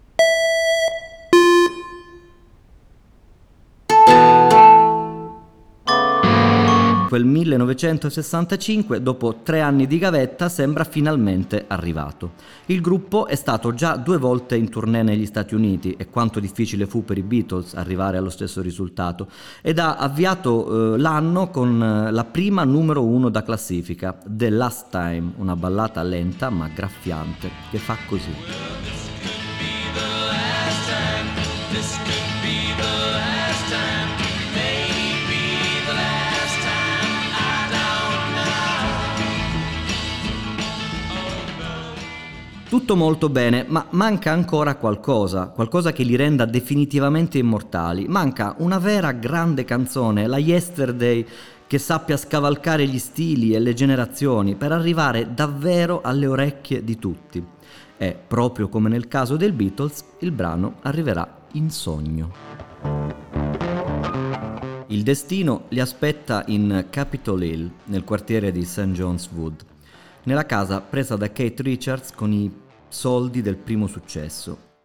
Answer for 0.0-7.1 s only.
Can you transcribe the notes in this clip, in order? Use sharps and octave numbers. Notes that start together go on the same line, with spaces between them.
E5
F4
A4
B2 E3 A5
A3
C#3 A3 B3 C6 D6 A6
G#2 E3 F#3 A#3
C#6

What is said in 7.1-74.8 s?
quel 1965, dopo tre anni di gavetta, sembra finalmente arrivato. Il gruppo è stato già due volte in tournée negli Stati Uniti e quanto difficile fu per i Beatles arrivare allo stesso risultato ed ha avviato eh, l'anno con eh, la prima numero uno da classifica, The Last Time, una ballata lenta ma graffiante che fa così. Tutto molto bene, ma manca ancora qualcosa, qualcosa che li renda definitivamente immortali. Manca una vera grande canzone, la Yesterday, che sappia scavalcare gli stili e le generazioni per arrivare davvero alle orecchie di tutti. E, proprio come nel caso del Beatles, il brano arriverà in sogno. Il destino li aspetta in Capitol Hill, nel quartiere di St. John's Wood nella casa presa da Kate Richards con i soldi del primo successo.